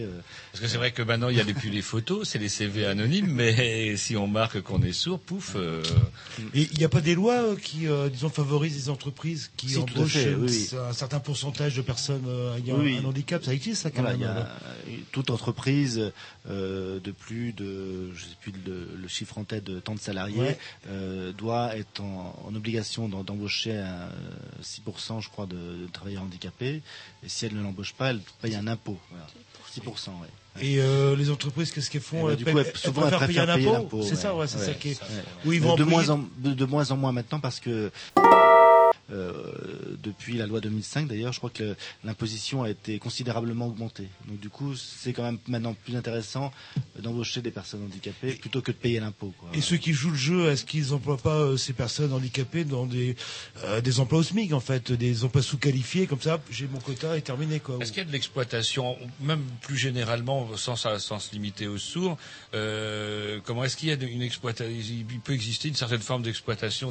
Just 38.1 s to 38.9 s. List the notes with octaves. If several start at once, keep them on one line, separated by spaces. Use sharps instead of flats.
G4
A#4
E5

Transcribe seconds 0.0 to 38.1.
euh, Parce que c'est vrai que maintenant il y a plus les photos, c'est les CV anonymes, mais si on marque qu'on est sourd, pouf. euh, Et il n'y a pas des lois euh, qui, euh, disons, favorisent les entreprises qui Si, embauchent fait, oui, un certain pourcentage de personnes euh, ayant Oui. un handicap Ça existe, ça, quand Voilà, même il y a toute entreprise euh, de plus de, je sais plus le, le chiffre en tête de tant de salariés Ouais. euh, doit être en, en obligation d'embaucher un, 6% je crois de, de travailleurs handicapés et si elle ne l'embauche pas, elle paye un impôt. Voilà. 6%, ouais. Et euh, les entreprises, qu'est-ce qu'elles Eh font ben, Elles du paient- coup, elles elles- souvent, elles préfèrent payer un impôt l'impôt. C'est ça, ouais, c'est ouais, ça qui est... ouais. Où ils vont de moins en de, de moins en moins maintenant parce que